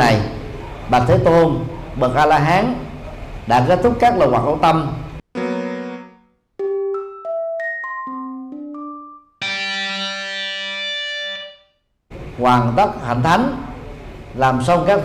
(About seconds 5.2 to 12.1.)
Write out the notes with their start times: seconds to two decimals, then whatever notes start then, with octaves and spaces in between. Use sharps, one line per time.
5.35 F#3 A#3 B3
6.59 G4
6.94 E6
7.25 E5
7.60 A#6
7.84 C6
8.07 C4
8.52 D4
8.74 D6
9.42 D5 G5